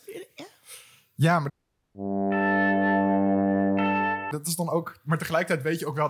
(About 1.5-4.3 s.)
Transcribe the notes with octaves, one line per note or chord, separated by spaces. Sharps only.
G2
A4
A4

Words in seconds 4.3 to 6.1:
dat is dan ook. Maar tegelijkertijd weet je ook wel